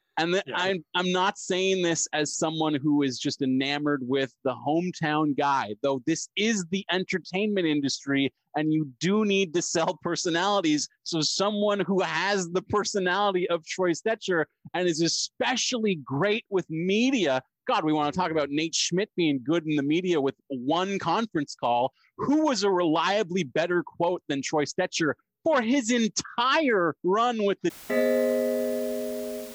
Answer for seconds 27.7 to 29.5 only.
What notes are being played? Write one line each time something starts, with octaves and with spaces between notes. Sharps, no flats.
A#3 B3 G#4 C5 D#5 B6